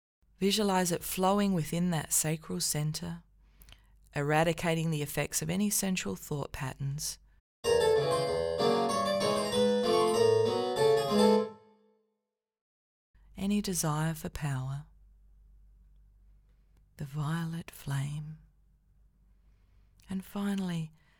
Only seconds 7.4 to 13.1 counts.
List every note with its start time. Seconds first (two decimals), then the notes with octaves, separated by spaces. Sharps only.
7.64 E2 A#4 A#5
7.80 A4 A5
7.96 C#3 E3
8.11 C5 C6
8.27 E2
8.58 C#3 F#3 A#3 D4
8.89 G2 C#5 C#6
9.05 D5 D6
9.20 E3 G#3 C4 D#4 C#5 C#6
9.36 C5 C6
9.45 A#5
9.52 G#2 B4 B5
9.83 F3 A3 C4 D6
9.93 C#6
10.00 C6
10.08 B5
10.14 A2 A#4 A#5
10.46 F#3 B3
10.76 C#3 A4 A5
10.97 G#4 G#5
11.08 E3 G#3 C4
11.18 A4 A5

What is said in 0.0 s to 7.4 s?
Visualize it flowing within that sacral center, eradicating the effects of any sensual thought patterns,